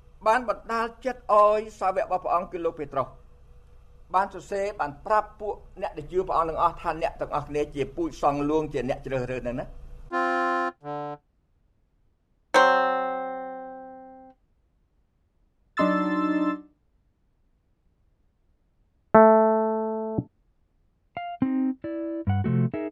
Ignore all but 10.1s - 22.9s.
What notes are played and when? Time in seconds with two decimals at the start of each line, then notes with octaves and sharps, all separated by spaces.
10.12 C4 F4
10.83 D3
12.54 F#3 C4
15.77 F#3 D4 D#4 C6 E6 A6
19.15 A3
21.17 F5
21.42 C4 D#4
21.84 E4 D5
22.27 G2 F#5
22.44 C3 F3 A3 F#4
22.74 D#4 G#4 A#4 E5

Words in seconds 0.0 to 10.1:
បានបណ្ដាលចិត្តឲ្យសាវករបស់ព្រះអង្គគឺលោកពេត្រុសបានសរសេរបានប្រាប់ពួកអ្នកដែលជឿព្រះអង្គទាំងអស់ថាអ្នកទាំងអស់គ្នាជាពូជសង្ឃលួងជាអ្នកជ្រើសរើសហ្នឹងណា